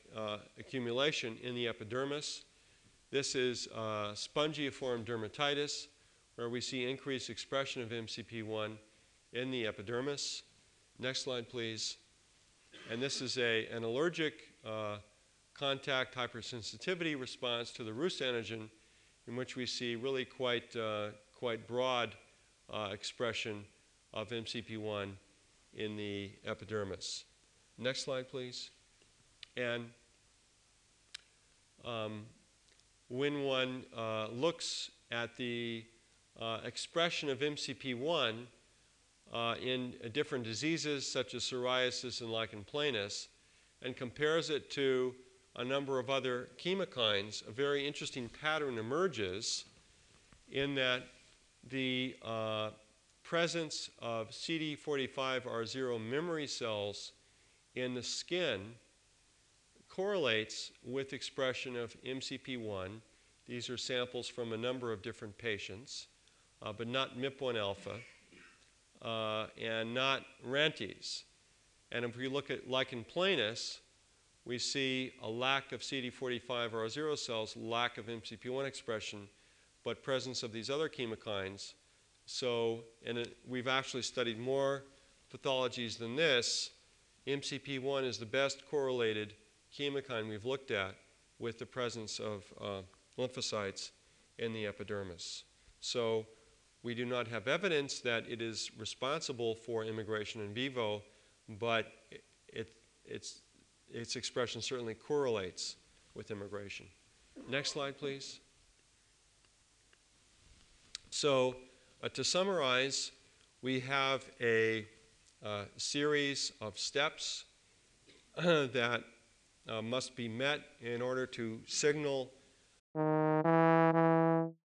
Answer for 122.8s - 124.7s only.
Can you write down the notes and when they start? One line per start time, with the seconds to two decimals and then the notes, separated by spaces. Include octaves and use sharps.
122.96 D#3
123.44 E3
123.93 E3